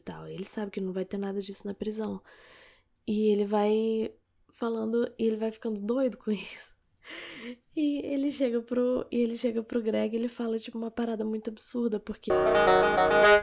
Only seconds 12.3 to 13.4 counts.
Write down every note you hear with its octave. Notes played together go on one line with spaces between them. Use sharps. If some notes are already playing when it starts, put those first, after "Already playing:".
Already playing: F#2 D#3 F#3
A3
G#3
F#3
G#3
F#3
G#3
G#3